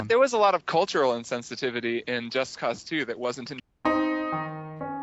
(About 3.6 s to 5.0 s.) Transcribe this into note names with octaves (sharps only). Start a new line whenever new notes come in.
C4 D#4
D#3
C#4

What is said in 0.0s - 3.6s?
but there was a lot of cultural insensitivity in Just Cause 2 that wasn't in